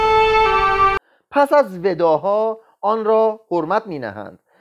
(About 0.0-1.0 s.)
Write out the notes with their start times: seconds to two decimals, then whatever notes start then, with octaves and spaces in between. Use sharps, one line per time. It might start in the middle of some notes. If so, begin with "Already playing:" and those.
Already playing: A4
0.46 G4